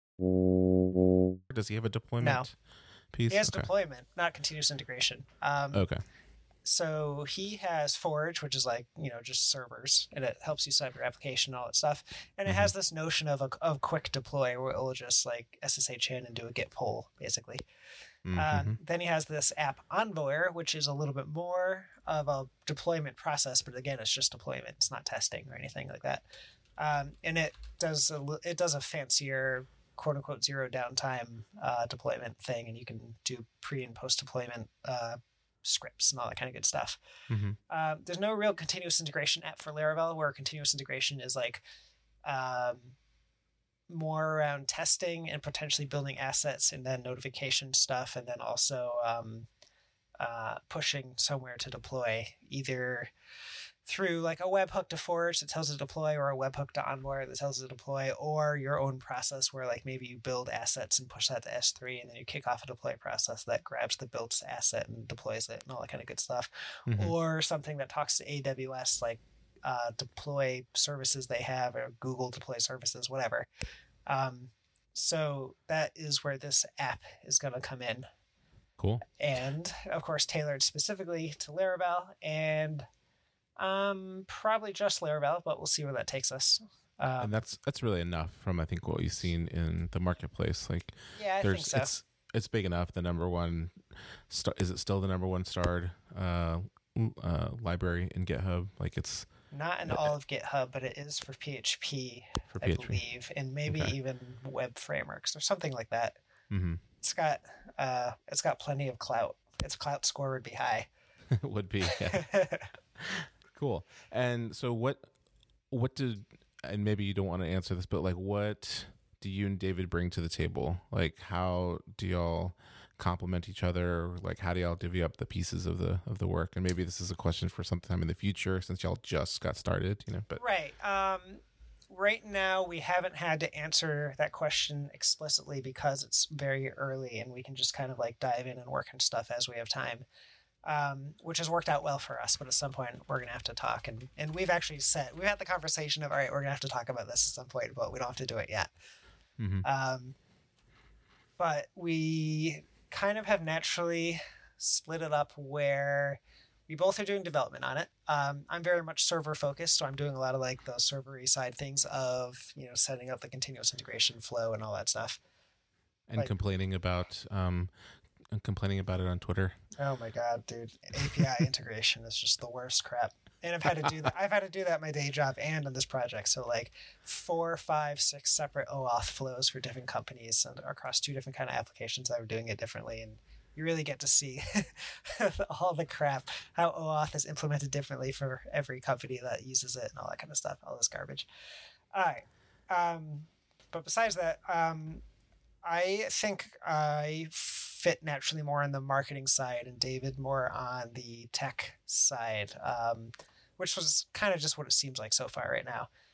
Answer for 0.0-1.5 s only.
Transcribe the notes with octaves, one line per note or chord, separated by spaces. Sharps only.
F#2
F#2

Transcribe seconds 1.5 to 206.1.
Does he have a deployment no. piece? He has okay. deployment, not continuous integration. Um, okay so he has Forge, which is like you know just servers, and it helps you set up your application and all that stuff. And it mm-hmm. has this notion of a of quick deploy where it will just like SSH in and do a git pull basically. Mm-hmm. Um, then he has this app Envoyer, which is a little bit more of a deployment process, but again, it's just deployment. It's not testing or anything like that. Um, and it does a, it does a fancier quote unquote zero downtime uh, deployment thing, and you can do pre and post deployment uh, scripts and all that kind of good stuff. Mm-hmm. Uh, there's no real continuous integration app for Laravel where continuous integration is like um, more around testing and potentially building assets and then notification stuff, and then also um, uh, pushing somewhere to deploy either through like a webhook to Forge that tells it to deploy, or a webhook to Envoy that tells it to deploy, or your own process where like maybe you build assets and push that to S3, and then you kick off a deploy process that grabs the built asset and deploys it and all that kind of good stuff, Mhm. or something that talks to AWS like uh, deploy services they have or Google deploy services, whatever. Um, so that is where this app is going to come in Cool. and of course tailored specifically to Laravel and um probably just Laravel, but we'll see where that takes us. and Um, that's that's really enough from I think what you've seen in the marketplace. Like yeah, I there's think so. it's it's big enough. The number one star is it still the number one starred uh, uh, library in GitHub? Like it's Not in all of GitHub, but it is for PHP, for I PHP. believe, and maybe Okay. even web frameworks or something like that. Mm-hmm. It's got uh, it's got plenty of clout. Its clout score would be high. it would be yeah. cool. And so what what did and maybe you don't want to answer this, but like what do you and David bring to the table? Like how do y'all complement each other? Like how do y'all divvy up the pieces of the of the work? And maybe this is a question for sometime in the future since y'all just got started, you know. But Right. Um, right now, we haven't had to answer that question explicitly because it's very early and we can just kind of like dive in and work on stuff as we have time, um, which has worked out well for us. But at some point, we're going to have to talk. And, and we've actually said, we've had the conversation of, all right, we're going to have to talk about this at some point, but we don't have to do it yet. Mhm. Um, but we kind of have naturally split it up where we both are doing development on it. Um, I'm very much server focused, so I'm doing a lot of like the servery side things of you know setting up the continuous integration flow and all that stuff. and like- complaining about um complaining about it on Twitter. Oh my god, dude! API integration is just the worst crap. And I've had to do that. I've had to do that in my day job and on this project. So like four, five, six separate OAuth flows for different companies and across two different kind of applications that were doing it differently. And you really get to see all the crap how OAuth is implemented differently for every company that uses it and all that kind of stuff. All this garbage. All right. Um, but besides that, um, I think I fit naturally more on the marketing side and David more on the tech side, um, which was kind of just what it seems like so far right now.